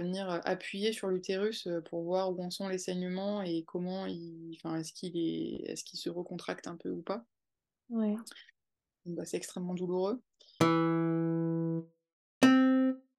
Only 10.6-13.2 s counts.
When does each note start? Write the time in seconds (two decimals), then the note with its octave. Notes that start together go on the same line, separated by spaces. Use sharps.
10.61 E3
12.43 C4